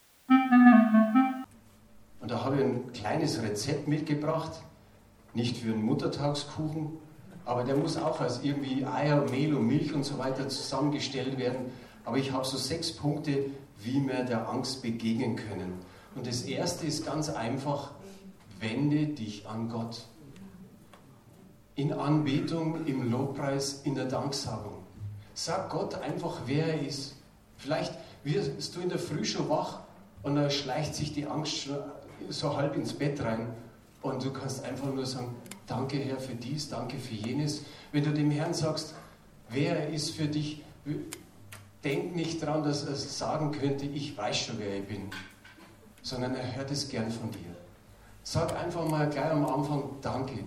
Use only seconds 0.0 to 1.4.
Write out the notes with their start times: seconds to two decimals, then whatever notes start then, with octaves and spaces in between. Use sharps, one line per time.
0.30 C4
0.52 B3
0.66 B3
0.72 A3
0.94 A3
1.15 C4